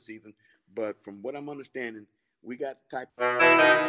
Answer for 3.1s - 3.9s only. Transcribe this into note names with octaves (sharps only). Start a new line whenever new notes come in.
B2
B2 E3 E4
B2 D#3 D#4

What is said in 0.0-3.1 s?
season. But from what I'm understanding, we got the type